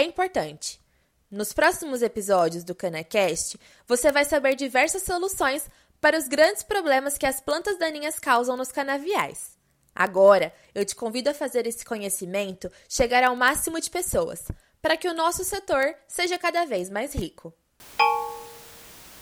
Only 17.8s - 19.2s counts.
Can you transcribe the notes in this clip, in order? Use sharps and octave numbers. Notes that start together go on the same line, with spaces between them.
A#4 G#5 A5 C#6 D7 G7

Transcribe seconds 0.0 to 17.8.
importante. Nos próximos episódios do CanaCast, você vai saber diversas soluções para os grandes problemas que as plantas daninhas causam nos canaviais. Agora, eu te convido a fazer esse conhecimento chegar ao máximo de pessoas, para que o nosso setor seja cada vez mais rico.